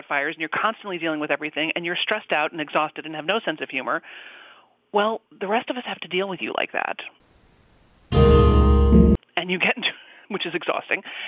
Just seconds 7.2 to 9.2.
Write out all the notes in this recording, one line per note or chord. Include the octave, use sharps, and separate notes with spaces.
D#1 G#1 C#2 D#3 G#3 F4
E1 F3 A3